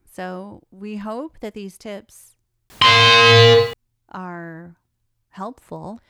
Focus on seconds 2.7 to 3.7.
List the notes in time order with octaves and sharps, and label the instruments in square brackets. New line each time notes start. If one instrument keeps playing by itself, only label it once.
[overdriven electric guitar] A#4 C6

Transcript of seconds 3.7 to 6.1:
are helpful.